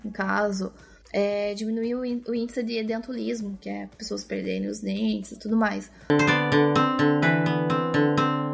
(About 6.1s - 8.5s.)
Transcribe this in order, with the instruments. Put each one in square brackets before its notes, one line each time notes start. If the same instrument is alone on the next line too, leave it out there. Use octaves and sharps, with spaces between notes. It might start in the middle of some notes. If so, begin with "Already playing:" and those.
Already playing: [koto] D3 C4
C5
B3 D5
D3
C4
D3
E3 B4
B3
C4
D3
C4